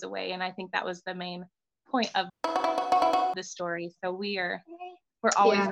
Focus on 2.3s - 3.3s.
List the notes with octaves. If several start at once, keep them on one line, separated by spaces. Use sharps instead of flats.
E4
F#4
E4
F#4
F#4
E4
F#4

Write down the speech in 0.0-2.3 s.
away. And I think that was the main point of